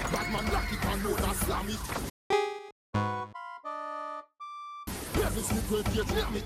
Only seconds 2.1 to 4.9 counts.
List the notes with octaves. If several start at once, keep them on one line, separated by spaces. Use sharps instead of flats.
G4 G#4
G#2 F#4 B4 C#6
F5 B5 C6
D4 D5 D#5
D6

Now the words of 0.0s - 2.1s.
Bad man lock it and load and slam it.